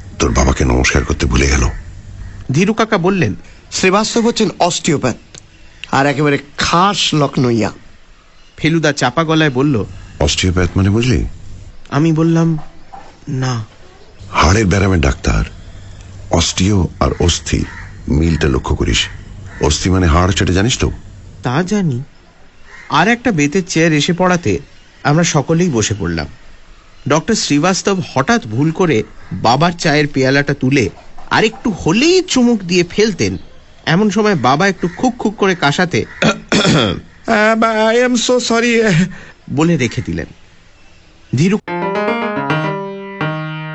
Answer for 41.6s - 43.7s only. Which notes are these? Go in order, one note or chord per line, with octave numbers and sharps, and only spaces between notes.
F3
G3
G#3
A#3
G#3
C#3
D#3
G3
D#3